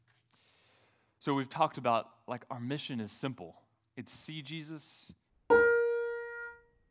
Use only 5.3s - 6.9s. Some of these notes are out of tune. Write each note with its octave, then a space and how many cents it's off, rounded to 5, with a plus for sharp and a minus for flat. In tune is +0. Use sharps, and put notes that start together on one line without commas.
A#4 +15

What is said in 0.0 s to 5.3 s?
So we've talked about like our mission is simple. It's see Jesus,